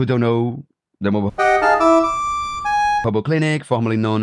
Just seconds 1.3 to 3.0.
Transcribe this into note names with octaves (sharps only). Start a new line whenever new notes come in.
G4 D#5 F#5 G5
D#4 G#4 F5 A5 F6
E4 D6 E6
D6
G#5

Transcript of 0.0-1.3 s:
who don't know, the Mobile